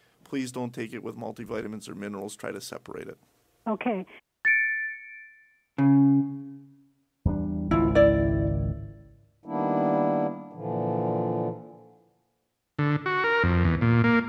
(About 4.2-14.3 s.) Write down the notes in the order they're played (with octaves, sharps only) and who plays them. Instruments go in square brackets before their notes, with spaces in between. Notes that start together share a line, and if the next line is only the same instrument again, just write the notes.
[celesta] A6 C#7 D7
[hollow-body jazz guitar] C#3
[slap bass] E2 G3 D4
[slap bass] G#1 C#2 D#3 [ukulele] E4 F4
[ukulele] E4 D5
[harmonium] D#3 G3 A#3 B3 D4 E4
A#2 D3 E3 F3
[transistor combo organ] D3
F#4
A#4
F2
E2
A#2
A#3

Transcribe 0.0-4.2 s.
please don't take it with multivitamins or minerals. Try to separate it. Okay.